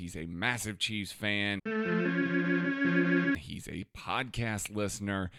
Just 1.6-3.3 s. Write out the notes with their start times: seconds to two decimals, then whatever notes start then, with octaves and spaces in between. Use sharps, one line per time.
1.66 A3
1.85 F3
2.05 C#4
2.25 F3
2.44 C#4
2.64 C#4
2.85 F3
3.05 C#4